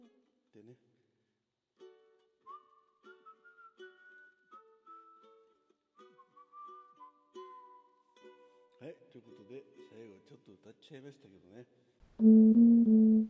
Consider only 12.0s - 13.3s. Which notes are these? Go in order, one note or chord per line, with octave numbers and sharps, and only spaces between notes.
A3
A#3
A3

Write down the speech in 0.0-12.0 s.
てね。はいということで最後ちょっと歌っちゃいましたけどね、